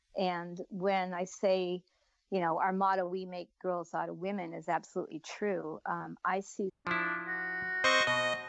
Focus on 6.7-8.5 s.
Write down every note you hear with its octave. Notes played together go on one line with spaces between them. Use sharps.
F3 D4 E4
F#4
C4 C5 D#5 C#6
B2 D#5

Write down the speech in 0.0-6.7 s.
And when I say, you know, our motto, we make girls out of women, is absolutely true. Um, I see